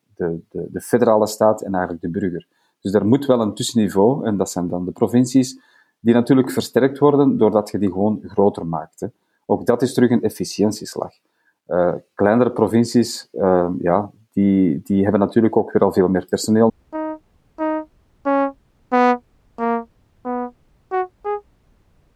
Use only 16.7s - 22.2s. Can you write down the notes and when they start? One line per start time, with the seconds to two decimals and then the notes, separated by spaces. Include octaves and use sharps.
16.93 D#4
17.59 D#4
18.26 C#4
18.92 B3
19.59 A#3
20.25 B3
20.92 F#4
21.25 G#4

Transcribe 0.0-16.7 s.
de, de, de, federale staat en eigenlijk de burger. Dus er moet wel een tussenniveau, en dat zijn dan de provincies, die natuurlijk versterkt worden doordat je die gewoon groter maakt. Ook dat is terug een efficiëntieslag. Uh, kleinere provincies, uh, ja, die, die hebben natuurlijk ook weer al veel meer personeel